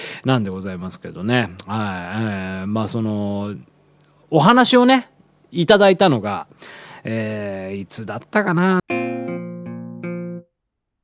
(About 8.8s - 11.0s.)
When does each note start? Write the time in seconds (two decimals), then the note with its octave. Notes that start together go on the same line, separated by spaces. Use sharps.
8.90 A#2 C4 F4
9.28 F3
9.66 A#2
10.04 F3